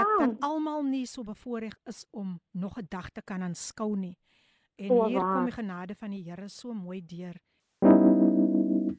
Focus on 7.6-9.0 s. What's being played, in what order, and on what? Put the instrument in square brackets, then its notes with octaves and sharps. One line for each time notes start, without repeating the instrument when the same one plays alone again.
[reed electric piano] G3 B3 C#4 D#4 E4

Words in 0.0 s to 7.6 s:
Dat, dat almal nie so bevoorreg is om nog 'n dag te kan aanskou nie. En so hier waar. kom die genade van die Here so mooi deur